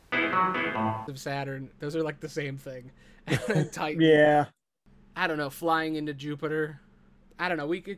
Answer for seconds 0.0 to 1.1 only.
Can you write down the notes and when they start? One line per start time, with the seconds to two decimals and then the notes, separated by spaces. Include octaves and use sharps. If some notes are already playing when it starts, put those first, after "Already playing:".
0.12 B3 E4 G#4 C5
0.33 F#3
0.54 B3 E4 G#4 C5
0.75 A2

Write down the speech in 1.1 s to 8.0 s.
of Saturn. Those are like the same thing. Titan. yeah. I don't know, flying into Jupiter. I don't know. We could